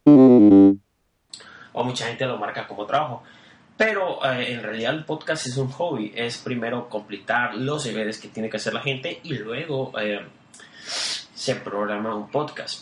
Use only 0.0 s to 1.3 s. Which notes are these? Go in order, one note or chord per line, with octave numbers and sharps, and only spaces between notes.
D3
C3
B2
G#2
G2